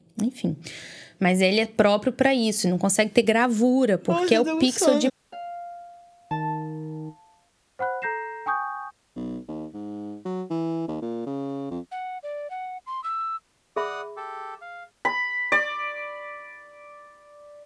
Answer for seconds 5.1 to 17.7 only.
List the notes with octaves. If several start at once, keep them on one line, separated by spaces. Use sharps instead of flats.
F5
D#3 A5
C5 F#5 B5 F#6
A4 A#5 G6 A#6 C7 E7
G5 G#5 C#6 D#6 G6
B1
D#2
G#2
F#3
E3
D#2
A#2
C#3
F2
F#5
D5
F#5
C6
E6
G#4 D5 E5 F#5 B5 D#6
G4 A4
F5
B5
D5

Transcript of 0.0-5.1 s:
Enfim. Mas ele é próprio para isso, não consegue ter gravura, porque é o pixel de